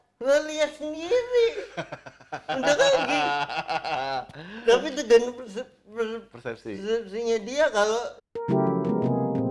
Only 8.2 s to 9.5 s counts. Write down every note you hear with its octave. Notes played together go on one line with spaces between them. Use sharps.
A#4
C#3 F#3 A3 E4 G4 A#4
F3
G#3 B3 A#4
C3 A#3 G#4
A#2 C4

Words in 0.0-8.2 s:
lo lihat sendiri udah gitu tapi tergantung perse- per- Persepsi. persepsinya dia kalau